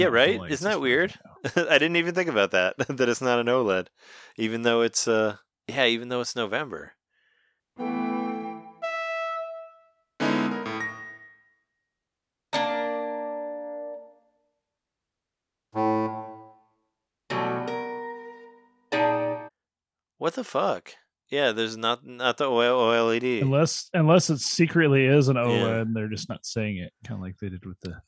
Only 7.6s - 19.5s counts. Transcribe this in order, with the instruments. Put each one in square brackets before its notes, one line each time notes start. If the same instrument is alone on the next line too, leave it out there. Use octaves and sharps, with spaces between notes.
[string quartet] E3 [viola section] A3 [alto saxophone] B3 [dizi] G5
[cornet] E5
[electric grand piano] D3 G#3 B3 C#4 D#4 E4
A#4
A2
A#6
[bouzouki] A#3 D4 A#5
[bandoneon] A2
[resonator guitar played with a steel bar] B2 E3 F#3 G3 A3
A#4
A#2 D#4 G#4 D5 G5 A5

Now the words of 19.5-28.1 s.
What the fuck? Yeah, there's not not the OLED. Unless unless it secretly is an OLED, Yeah. and they're just not saying it, kind of like they did with the.